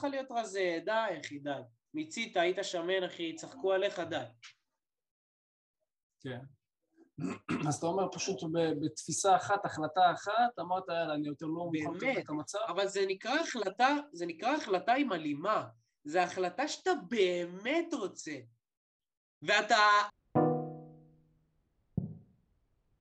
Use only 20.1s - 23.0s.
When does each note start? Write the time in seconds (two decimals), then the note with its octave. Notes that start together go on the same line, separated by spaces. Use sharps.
20.35 D#3 B3 F4 D5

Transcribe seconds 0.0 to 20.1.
להיות רזה, די, אחי, די. מיצית, היית שמן, אחי, צחקו עליך, די. כן. אז אתה אומר פשוט בתפיסה אחת, החלטה אחת, אמרת, יאללה, אני יותר לא מוכן. לקבל את המצב? אבל זה נקרא החלטה, זה נקרא החלטה עם הלימה. זה החלטה שאתה באמת רוצה. ואתה,